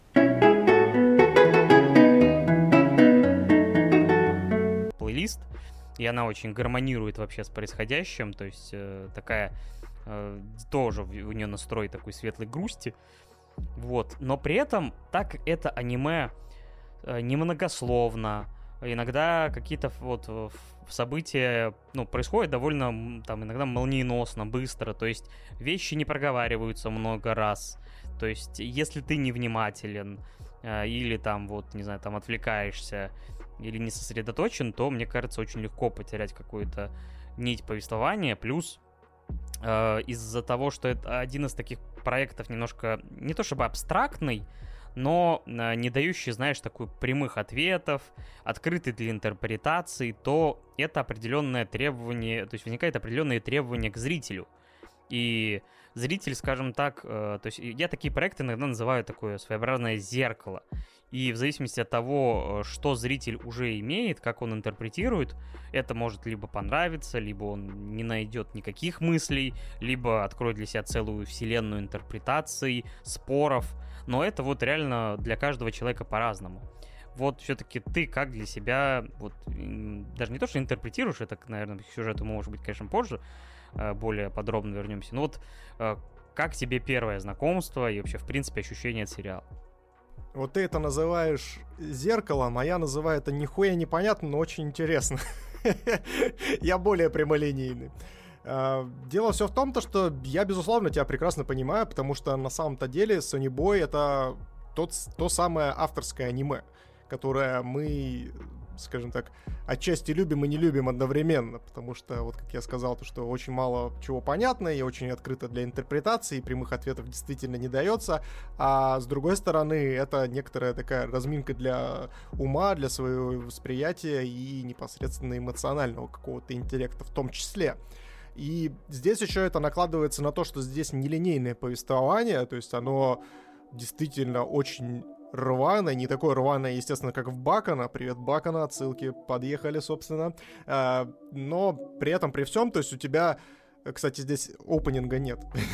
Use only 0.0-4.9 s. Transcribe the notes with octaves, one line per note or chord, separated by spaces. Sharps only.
B1 C#4 E4
G#3 E4 G#4
A2 F#4 A4
B3
D#2 F#4 A4
G#4 B4
E3
F#4 A4
C#3 E4 G#4
B3 D#4
D#2 D#4
E3
C#3 C#4 E4
B3 D#4
F#2 C#4
A3 D#4
E3 D#4
D#4 F#4
F#2
F#4 A4
F#2
A3